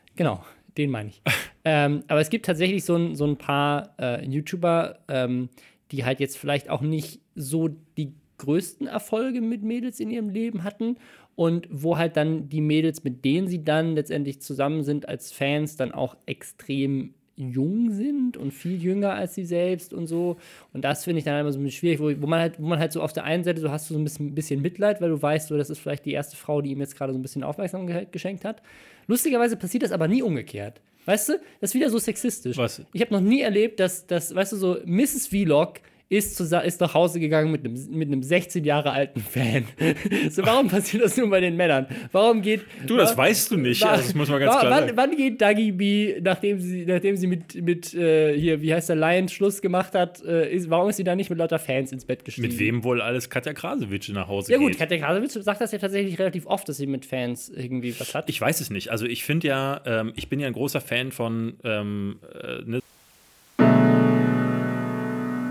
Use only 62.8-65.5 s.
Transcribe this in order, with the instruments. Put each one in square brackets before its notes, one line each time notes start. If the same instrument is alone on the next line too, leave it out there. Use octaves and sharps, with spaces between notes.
[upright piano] B2 D3 F#3 G#3 A3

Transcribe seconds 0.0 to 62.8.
Genau, den meine ich. ähm, aber es gibt tatsächlich so ein, so ein paar äh, YouTuber, ähm, die halt jetzt vielleicht auch nicht so die größten Erfolge mit Mädels in ihrem Leben hatten und wo halt dann die Mädels, mit denen sie dann letztendlich zusammen sind als Fans, dann auch extrem jung sind und viel jünger als sie selbst und so. Und das finde ich dann immer so ein bisschen schwierig, wo, wo, man halt, wo man halt so auf der einen Seite so hast du so ein bisschen, bisschen Mitleid, weil du weißt, so, das ist vielleicht die erste Frau, die ihm jetzt gerade so ein bisschen Aufmerksamkeit geschenkt hat. Lustigerweise passiert das aber nie umgekehrt. Weißt du, das ist wieder so sexistisch. Was? Ich habe noch nie erlebt, dass, dass, weißt du, so Mrs. Vlog ist, ist nach Hause gegangen mit einem, mit einem 16 Jahre alten Fan. so, warum passiert das nur bei den Männern? Warum geht. Du, das wa- weißt du nicht. wa- Also, das muss man ganz wa- klar wann, sagen. wann geht Dagi B, nachdem sie, nachdem sie mit, mit äh, hier, wie heißt der, Lion Schluss gemacht hat, äh, ist, warum ist sie da nicht mit lauter Fans ins Bett gestiegen? Mit wem wohl alles Katja Krasowitsch nach Hause Ja, gut, geht? Katja Krasowitsch sagt das ja tatsächlich relativ oft, dass sie mit Fans irgendwie was hat. Ich weiß es nicht. Also ich finde ja, ähm, ich bin ja ein großer Fan von, ähm, äh, ne,